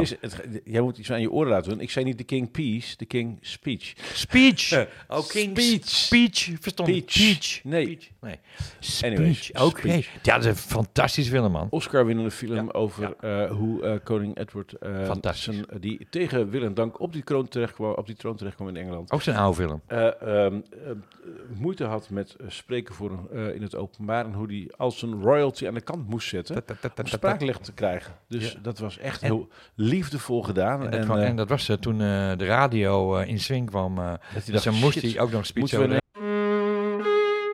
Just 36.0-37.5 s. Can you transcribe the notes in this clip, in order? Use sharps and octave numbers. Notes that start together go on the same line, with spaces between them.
G#3
G#4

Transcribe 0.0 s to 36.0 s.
is, het, jij moet iets aan je oren laten doen. Ik zei niet de King Peace, de King Speech. Speech. Oh, King speech. Speech. Verstond. Speech. Peach. Nee. Peach. Nee. Speech. Oké. Ja, dat is een fantastische film, man. Oscar-winnende film Ja, over eh, hoe eh, koning Edward, Fantastisch. zijn- die tegen wil en dank op die troon terecht kwam, op die troon terecht kwam in Engeland. Ook zijn oude film. Eh, eh, moeite had met eh, spreken voor een, eh, in het openbaar en hoe die als een royalty aan de kant moest zetten om spraaklicht te krijgen. Dus Ja. dat was echt En- heel liefdevol gedaan. En dat, En, kwam- eh, en dat was toen de radio in swing kwam. dat hij dus dacht, dan moest shit, hij ook nog een speech moeten we in